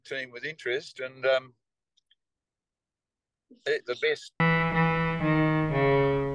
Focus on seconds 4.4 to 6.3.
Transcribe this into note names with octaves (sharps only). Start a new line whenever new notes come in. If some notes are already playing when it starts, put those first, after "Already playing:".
Already playing: E3
E3
D#3
C#3